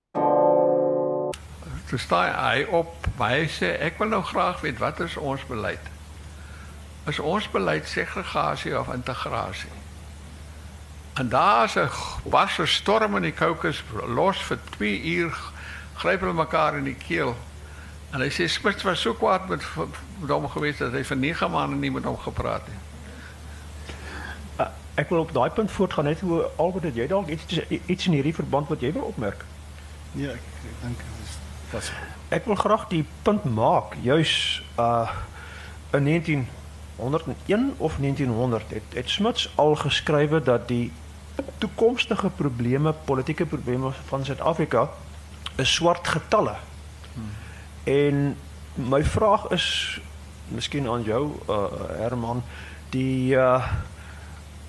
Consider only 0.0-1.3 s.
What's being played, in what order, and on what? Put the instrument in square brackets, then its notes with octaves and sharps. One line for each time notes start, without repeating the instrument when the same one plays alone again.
[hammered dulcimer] B2 D3 F3 G5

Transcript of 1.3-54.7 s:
toe staan hy op, hy sê ek wil nou graag weet wat is ons beleid? Is ons beleid segregasie of integrasie? En daar's 'n wasse storm in die caucus los vir 2 uur gryp hulle mekaar in die keel. En hy sê Smits was so kwaad met, met hom geweest dat hy vir 9 maande nie met hom gepraat het. Uh, ek wil op daai punt voortgaan net hoe Albert het jy dalk iets iets in hierdie verband wat jy wil opmerk? Nee, ek, ek dink dit is pas. Ek wil graag die punt maak juis uh in 1901 of 1900 het het Smits al geskrywe dat die toekomstige probleme, politieke probleme van Suid-Afrika is swart getalle. Hmm. En my vraag is miskien aan jou uh, Herman, die uh,